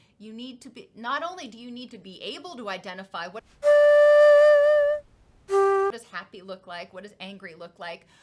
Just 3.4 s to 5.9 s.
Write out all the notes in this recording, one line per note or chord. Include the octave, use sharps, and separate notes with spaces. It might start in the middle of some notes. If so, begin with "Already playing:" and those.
D5
G4